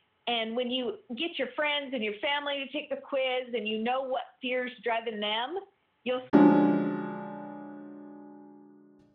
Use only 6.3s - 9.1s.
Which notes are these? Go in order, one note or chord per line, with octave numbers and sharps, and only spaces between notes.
D3 F3 F#3 G#3 C#4 D4